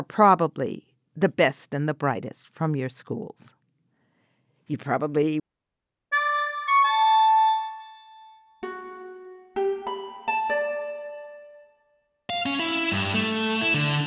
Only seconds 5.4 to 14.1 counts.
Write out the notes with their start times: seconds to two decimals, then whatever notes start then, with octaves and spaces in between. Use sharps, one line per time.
6.12 D5
6.68 C#6
6.84 A5
8.63 F#4
9.56 G4
9.87 B5
10.28 A5
10.50 D5
12.30 F5
12.46 C#4
12.59 E4
12.92 G2
13.14 A3
13.61 E4
13.74 D3